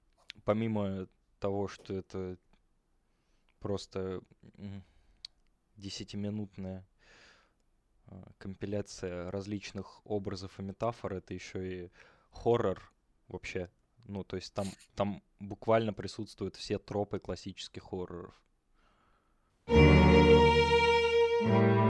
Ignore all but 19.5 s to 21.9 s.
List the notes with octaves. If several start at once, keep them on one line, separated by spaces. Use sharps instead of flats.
D#2 D3 F#3 A#4
A2 G3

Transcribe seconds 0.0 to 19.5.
помимо того, что это просто десятиминутная компиляция различных образов и метафор, это еще и хоррор вообще. Ну, то есть там, там буквально присутствуют все тропы классических хорроров.